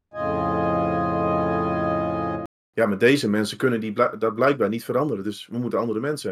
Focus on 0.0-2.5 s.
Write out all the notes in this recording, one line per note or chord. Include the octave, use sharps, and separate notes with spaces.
F2 A2 C#3 F4 D#5 G#5